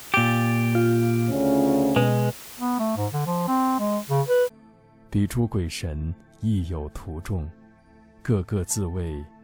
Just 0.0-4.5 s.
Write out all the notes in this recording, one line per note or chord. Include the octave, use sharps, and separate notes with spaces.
A#2 G4 A6
F4
D2 C#3 C#4
B2 G#3
B3
A3
G#2
D3
F3
C4
G#3
C#3
B4